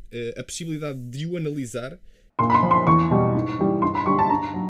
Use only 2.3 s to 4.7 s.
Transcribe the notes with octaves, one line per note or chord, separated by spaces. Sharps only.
A#2 C6
B5
C6
F3
C6
E2 C#6
B2 G3
G#2
E3 G3
G2 C6
B5
D3 G3 C#6
A5
G2 A#5
F#3